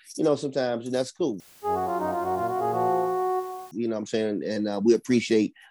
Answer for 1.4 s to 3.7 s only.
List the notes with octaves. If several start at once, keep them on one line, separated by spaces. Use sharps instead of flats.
F#2 G#4
F#4
F#3
F4
F#2 D#4
F4
F#2
F#4
A#2 F4
F#4
A#2
G#4
F3 F#4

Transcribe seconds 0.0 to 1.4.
You know, sometimes and that's cool.